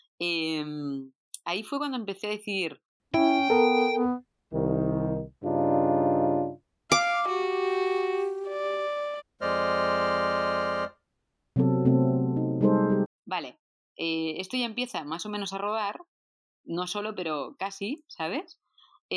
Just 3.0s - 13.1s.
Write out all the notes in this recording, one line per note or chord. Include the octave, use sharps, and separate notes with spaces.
C#4 E4 G5
B3 A4 A#4
B3
C2 D#3
G2 C#3 D4 D#4 F4
F5 D6
F#4 G4
D5
F2 G#3 C5 D5 D#5 F6
C3 F#3 B3 C4 A4
C3 A3 B3 C4 A4
D#4
G3 G#3 D#4 G#4 A4 C5
G3 G4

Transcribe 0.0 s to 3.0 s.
em, ahí fue cuando empecé a decir,